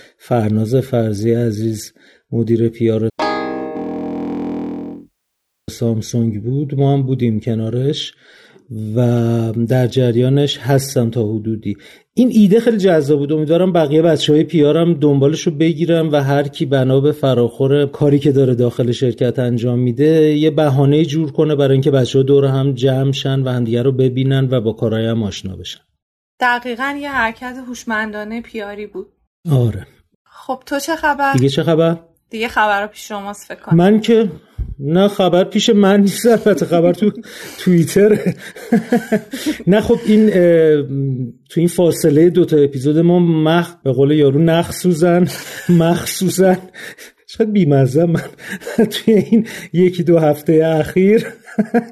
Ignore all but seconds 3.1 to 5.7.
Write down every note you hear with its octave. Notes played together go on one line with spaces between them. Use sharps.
C2 D#3 G#4
E1